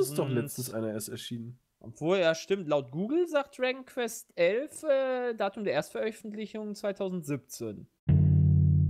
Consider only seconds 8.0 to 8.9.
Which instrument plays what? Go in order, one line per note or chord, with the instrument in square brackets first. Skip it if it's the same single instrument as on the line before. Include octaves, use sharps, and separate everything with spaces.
[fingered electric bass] F#2 D3